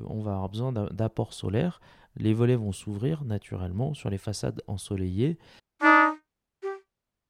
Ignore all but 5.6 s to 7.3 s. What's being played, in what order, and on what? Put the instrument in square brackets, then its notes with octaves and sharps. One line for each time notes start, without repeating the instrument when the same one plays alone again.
[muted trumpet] D4 [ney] D#4
[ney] G4